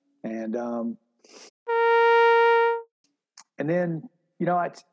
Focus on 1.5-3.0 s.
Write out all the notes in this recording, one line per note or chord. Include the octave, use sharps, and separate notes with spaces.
A#4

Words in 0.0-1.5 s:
And, um,